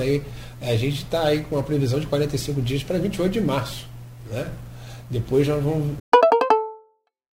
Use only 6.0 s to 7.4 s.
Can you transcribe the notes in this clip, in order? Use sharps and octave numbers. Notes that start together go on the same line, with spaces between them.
B4
E5
A#4
C5
A4